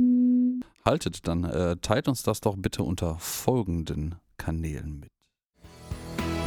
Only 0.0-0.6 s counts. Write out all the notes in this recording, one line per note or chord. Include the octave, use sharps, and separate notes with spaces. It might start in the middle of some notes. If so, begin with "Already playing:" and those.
Already playing: B3